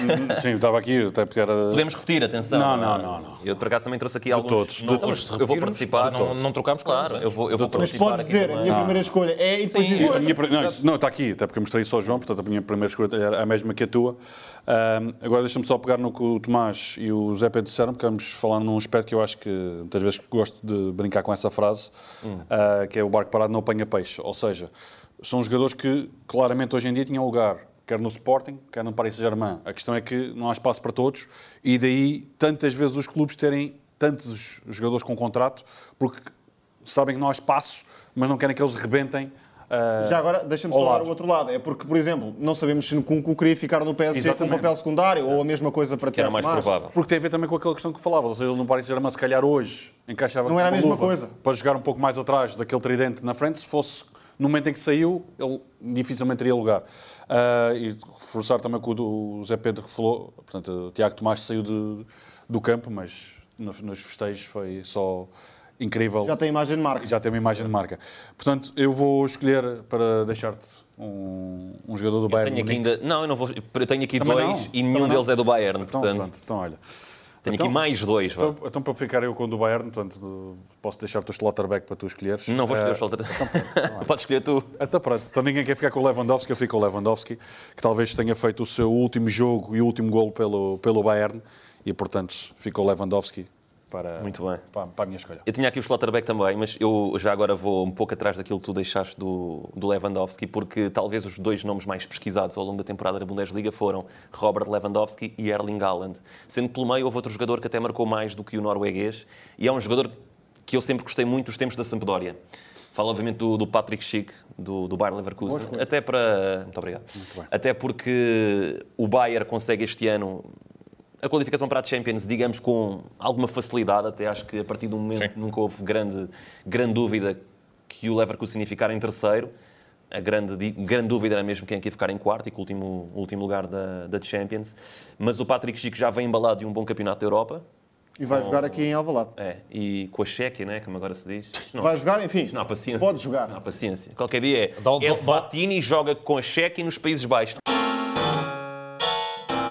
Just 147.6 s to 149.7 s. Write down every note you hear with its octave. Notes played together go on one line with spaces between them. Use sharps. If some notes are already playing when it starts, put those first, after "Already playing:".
C3 A3 A#3 C4 C#4 F4
E2 D3 D#3 F3 B4
C#3
A#4 B4 C#5 E5 F#5 A5
A#2 E3 C4